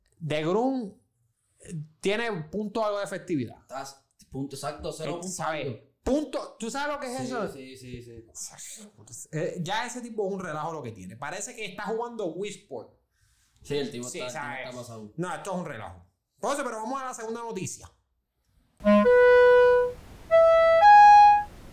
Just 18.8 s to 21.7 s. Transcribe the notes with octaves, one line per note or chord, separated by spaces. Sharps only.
G#3
B4
E5
G#5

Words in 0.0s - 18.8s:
De Grum eh, tiene punto algo de efectividad. Estás punto exacto, cero punto. Punto. ¿Tú sabes lo que es Sí, eso? sí, sí, sí. Eh, ya ese tipo es un relajo lo que tiene. Parece que está jugando Wii Sport. Sí, el tipo Sí, está, el tipo ¿sabes? está pasado. No, esto es un relajo. Entonces, pero vamos a la segunda noticia.